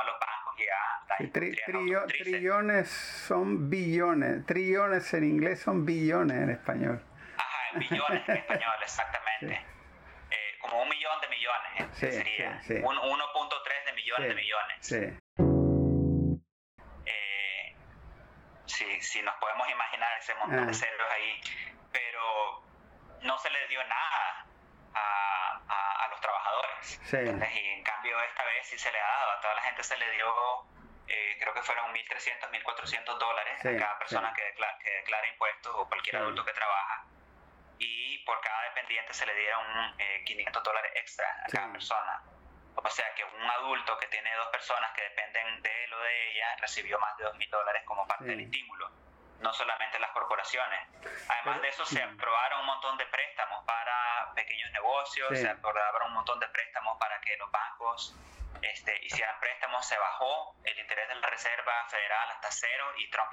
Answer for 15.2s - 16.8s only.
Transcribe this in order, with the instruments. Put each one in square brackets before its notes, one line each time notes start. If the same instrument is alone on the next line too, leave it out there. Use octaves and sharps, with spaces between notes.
[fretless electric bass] E2 C#3 E3 F#3